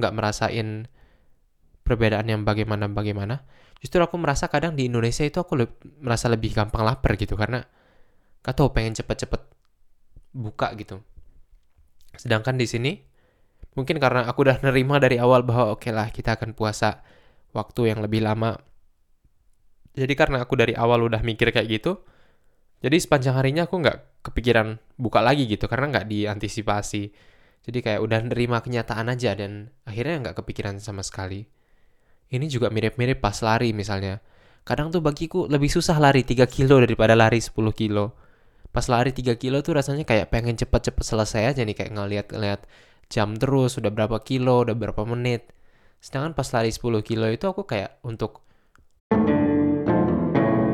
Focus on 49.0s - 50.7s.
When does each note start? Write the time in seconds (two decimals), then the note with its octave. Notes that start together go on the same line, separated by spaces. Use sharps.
49.11 D#2 G#2 A3
49.27 F#1 D3
49.86 D#1 G#2 F3
50.08 E2
50.35 D#1 B1 A2 C#3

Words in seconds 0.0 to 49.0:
nggak merasain perbedaan yang bagaimana-bagaimana. Justru aku merasa kadang di Indonesia itu aku le merasa lebih gampang lapar gitu karena gak tau pengen cepet-cepet buka gitu. Sedangkan di sini mungkin karena aku udah nerima dari awal bahwa oke okay lah kita akan puasa waktu yang lebih lama. Jadi karena aku dari awal udah mikir kayak gitu, jadi sepanjang harinya aku nggak kepikiran buka lagi gitu karena nggak diantisipasi. Jadi kayak udah nerima kenyataan aja dan akhirnya nggak kepikiran sama sekali. Ini juga mirip-mirip pas lari misalnya. Kadang tuh bagiku lebih susah lari 3 kilo daripada lari 10 kilo. Pas lari 3 kilo tuh rasanya kayak pengen cepet-cepet selesai aja nih kayak ngeliat-ngeliat jam terus udah berapa kilo, udah berapa menit. Sedangkan pas lari 10 kilo itu aku kayak untuk